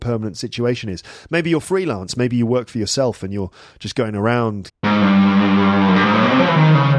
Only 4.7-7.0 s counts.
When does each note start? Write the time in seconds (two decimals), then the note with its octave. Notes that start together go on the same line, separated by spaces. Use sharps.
4.84 G#2
5.01 G2
5.88 F#2
5.96 G2
6.05 G#2
6.14 A2
6.23 B2
6.31 C3
6.39 F3
6.48 E3
6.56 D#3
6.75 C#3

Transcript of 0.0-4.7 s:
permanent situation is. Maybe you're freelance. Maybe you work for yourself and you're just going around